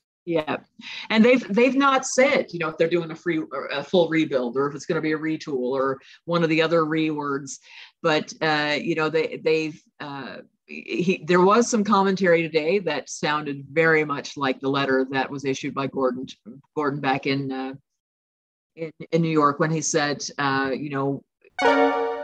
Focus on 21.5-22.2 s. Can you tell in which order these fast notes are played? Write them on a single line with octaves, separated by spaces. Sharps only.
F#5 C#4 A#4 D5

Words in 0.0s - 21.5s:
Yeah. And they've they've not said you know if they're doing a free a full rebuild or if it's going to be a retool or one of the other rewords. But uh you know they they've uh he, there was some commentary today that sounded very much like the letter that was issued by Gorton Gorton back in uh, in, in, New York when he said, uh, you know,